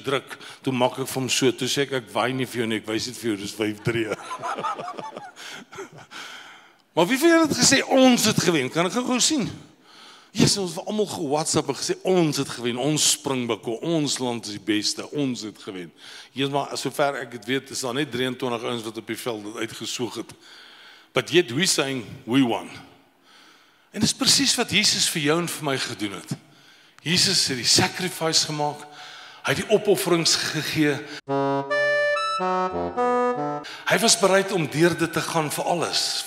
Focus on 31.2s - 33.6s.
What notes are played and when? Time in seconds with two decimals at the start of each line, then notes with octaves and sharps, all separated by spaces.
31.29 C#3
31.70 D5
32.16 E6
32.40 F#3
32.72 F2
32.97 B3
33.37 D3